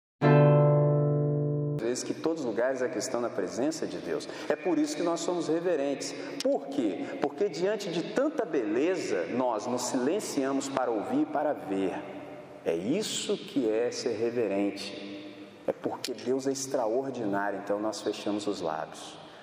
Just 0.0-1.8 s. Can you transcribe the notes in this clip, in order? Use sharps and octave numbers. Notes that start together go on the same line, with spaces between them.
B2 D3 F4 A4 E5 G6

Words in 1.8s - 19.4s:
vezes que todos os lugares é questão da presença de Deus. É por isso que nós somos reverentes. Por quê? Porque diante de tanta beleza, nós nos silenciamos para ouvir e para ver. É isso que é ser reverente. É porque Deus é extraordinário, então nós fechamos os lábios.